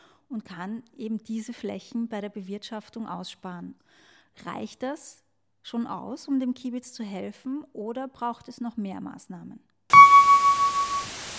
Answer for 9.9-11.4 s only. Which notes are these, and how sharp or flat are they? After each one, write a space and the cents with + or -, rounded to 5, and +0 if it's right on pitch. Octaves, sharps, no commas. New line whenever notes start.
C#6 +25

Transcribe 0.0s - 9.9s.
und kann eben diese Flächen bei der Bewirtschaftung aussparen. Reicht das schon aus, um dem Kiebitz zu helfen, oder braucht es noch mehr Maßnahmen?